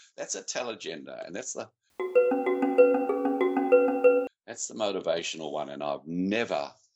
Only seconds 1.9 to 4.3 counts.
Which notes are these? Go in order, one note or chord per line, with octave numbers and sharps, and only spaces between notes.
F#4
B4
C#4
F#4
C#4
B4
C#4
G#4
C#4
F#4
C#4
B4
C#4
B4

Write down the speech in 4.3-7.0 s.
that's the motivational one. And I've never